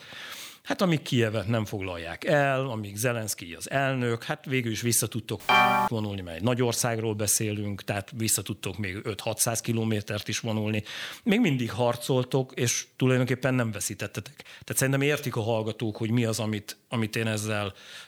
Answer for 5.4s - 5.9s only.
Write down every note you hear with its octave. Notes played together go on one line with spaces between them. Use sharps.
B2 G3 G5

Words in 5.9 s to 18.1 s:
vonulni, mert egy nagy országról beszélünk, tehát vissza tudtok még 5-600 kilométert is vonulni. Még mindig harcoltok, és tulajdonképpen nem veszítettetek. Tehát szerintem értik a hallgatók, hogy mi az, amit, amit én ezzel